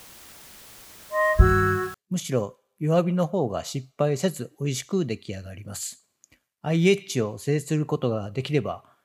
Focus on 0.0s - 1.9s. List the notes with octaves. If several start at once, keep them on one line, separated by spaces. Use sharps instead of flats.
D#5 C6
G2 D#3 F#4 E6 G#6